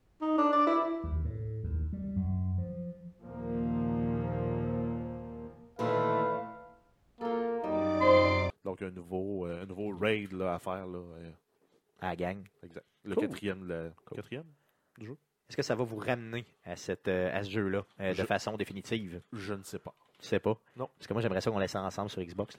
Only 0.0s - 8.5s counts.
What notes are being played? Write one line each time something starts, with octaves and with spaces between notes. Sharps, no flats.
D#4
D4
D5
E4
D#2
A2
D#2
G3
F#2
F3
D#2 A#2 F3 A#3
A#2 D#3 E3 A3 B4 F5
A#3 F4 A4
F#2 G3 D#4 D5 D6
C3 F3 C4 C6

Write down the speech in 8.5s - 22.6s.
Donc un nouveau, euh, un nouveau raid là, à faire. Là, euh, À la gang. exact. Le Cool. quatrième, le quatrième du jeu. Est-ce que ça va vous ramener à, cette, euh, à ce jeu-là euh, de Je- façon définitive? Je ne sais pas. Tu sais pas? Non. Parce que moi, j'aimerais ça qu'on laisse ça ensemble sur Xbox.